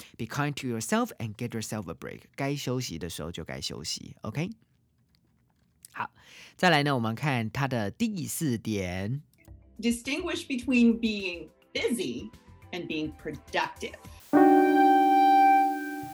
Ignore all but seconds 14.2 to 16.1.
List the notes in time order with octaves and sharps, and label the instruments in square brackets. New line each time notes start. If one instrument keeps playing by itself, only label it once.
[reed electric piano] D4 D#4 F#4 [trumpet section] G5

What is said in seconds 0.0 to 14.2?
Be kind to yourself and get yourself a break。该休息的时候就该休息。OK。好，再来呢，我们看它的第四点：distinguish between being busy and being productive.